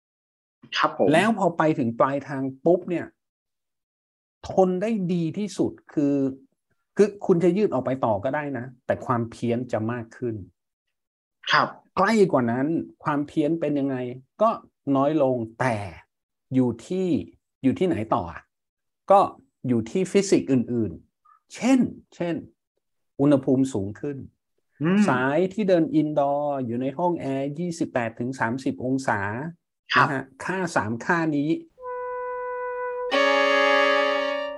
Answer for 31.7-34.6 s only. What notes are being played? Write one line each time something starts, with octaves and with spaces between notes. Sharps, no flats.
B4
C#4 G#4 D5 A#5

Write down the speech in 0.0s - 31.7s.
ครับผมแล้วพอไปถึงปลายทางปุ๊บเนี่ยทนได้ดีที่สุดคือคือคุณจะยืดออกไปต่อก็ได้นะ แต่ความเพี้ยนจะมากขึ้นครับใกล้กว่านั้นความเพี้ยนเป็นยังไงก็น้อยลงแต่อยู่ที่อยู่ที่ไหนต่อก็อยู่ที่ฟิสิกส์อื่นเช่นเช่นอุณหภูมิสูงขึ้น สายที่เดิน indoor อยู่ในห้องแอร์ 28ถึง30องศา นะฮะค่าสามค่านี้